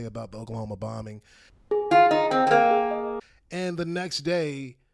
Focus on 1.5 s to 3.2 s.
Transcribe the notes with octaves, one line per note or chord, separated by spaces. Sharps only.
G#4
F4 G#4
D#4 D#5
C4 G5
C4
A#3 G#4
G#4
D#5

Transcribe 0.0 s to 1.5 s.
about the Oklahoma bombing.